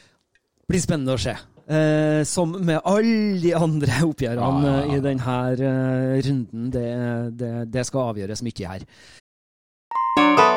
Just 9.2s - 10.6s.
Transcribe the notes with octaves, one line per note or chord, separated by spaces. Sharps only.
A#5 C6
F#3 D4 C#5 D5 C6
B3 A4 B4 E5 B5 D#6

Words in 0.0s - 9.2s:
Blir spennende å se. Eh, som med alle de andre oppgjørene ja, ja, ja. i denne uh, runden. Det, det, det, skal avgjøres mye her.